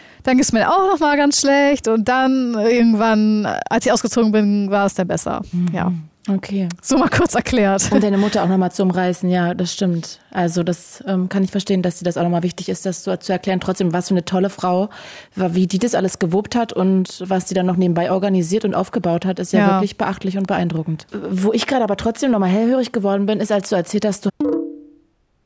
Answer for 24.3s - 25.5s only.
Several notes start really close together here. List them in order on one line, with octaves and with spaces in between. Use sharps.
D4 B4 A#4 E4